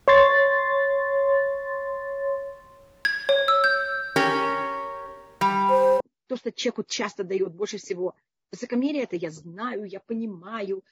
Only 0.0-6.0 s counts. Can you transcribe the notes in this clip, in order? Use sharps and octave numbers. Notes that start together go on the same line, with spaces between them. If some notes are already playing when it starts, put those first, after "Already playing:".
C#5 C6 A6
G#6
C#5
E6
G6
C#4 G4 A#4
G3
C5